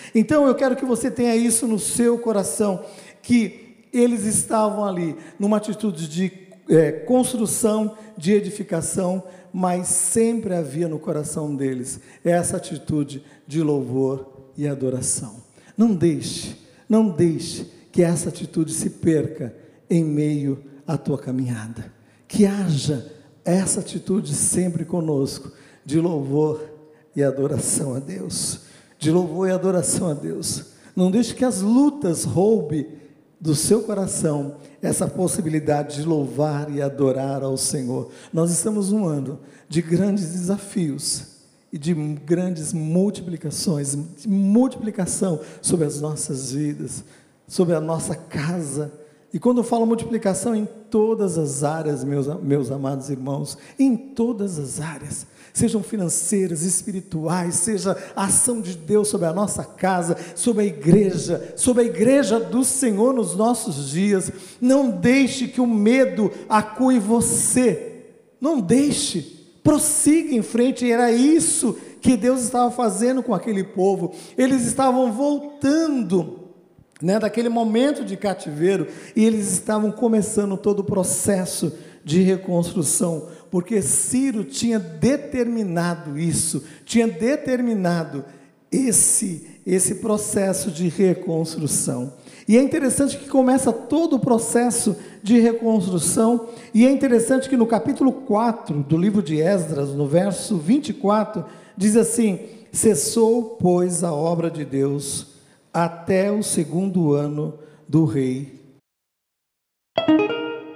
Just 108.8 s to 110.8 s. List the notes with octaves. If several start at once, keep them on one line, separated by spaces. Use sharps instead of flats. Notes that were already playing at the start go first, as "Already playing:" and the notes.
E5
D#4
G#4
A#4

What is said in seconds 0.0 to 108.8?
Então eu quero que você tenha isso no seu coração, que eles estavam ali numa atitude de é, construção, de edificação, mas sempre havia no coração deles essa atitude de louvor e adoração. Não deixe, não deixe que essa atitude se perca em meio à tua caminhada. Que haja essa atitude sempre conosco, de louvor e adoração a Deus. De louvor e adoração a Deus. Não deixe que as lutas roube do seu coração essa possibilidade de louvar e adorar ao Senhor. Nós estamos num ano de grandes desafios e de grandes multiplicações, de multiplicação sobre as nossas vidas, sobre a nossa casa, e quando eu falo multiplicação em todas as áreas, meus, meus amados irmãos, em todas as áreas, sejam financeiras, espirituais, seja a ação de Deus sobre a nossa casa, sobre a igreja, sobre a igreja do Senhor nos nossos dias, não deixe que o medo acue você, não deixe, prossiga em frente, e era isso que Deus estava fazendo com aquele povo, eles estavam voltando né, daquele momento de cativeiro, e eles estavam começando todo o processo de reconstrução, porque Ciro tinha determinado isso, tinha determinado esse esse processo de reconstrução. E é interessante que começa todo o processo de reconstrução, e é interessante que no capítulo 4 do livro de Esdras, no verso 24, diz assim: Cessou, pois, a obra de Deus até o segundo ano do rei